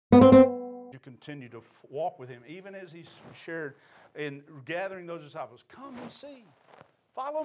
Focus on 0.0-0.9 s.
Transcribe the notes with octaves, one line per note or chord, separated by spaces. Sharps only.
B3
C4
C4